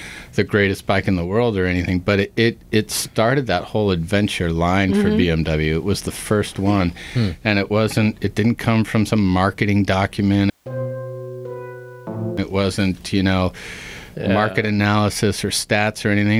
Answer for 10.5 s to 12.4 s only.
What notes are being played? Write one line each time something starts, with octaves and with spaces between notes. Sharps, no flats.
B2 C5
B4
A2 F3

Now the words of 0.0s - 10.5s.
the greatest bike in the world or anything, but it it, it started that whole adventure line for mm-hmm. BMW. It was the first one, hmm. and it wasn't. It didn't come from some marketing document.